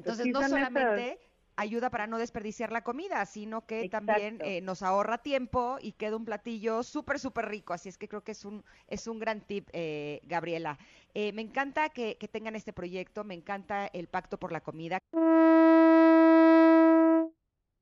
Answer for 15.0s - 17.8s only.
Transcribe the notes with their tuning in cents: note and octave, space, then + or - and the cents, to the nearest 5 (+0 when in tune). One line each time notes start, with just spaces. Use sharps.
E4 -25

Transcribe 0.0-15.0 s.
Entonces Sí, no esas- solamente ayuda para no desperdiciar la comida, sino que Exacto. también eh, nos ahorra tiempo y queda un platillo súper, súper rico. Así es que creo que es un, es un gran tip, eh, Gabriela. Eh, me encanta que, que tengan este proyecto, me encanta el pacto por la comida,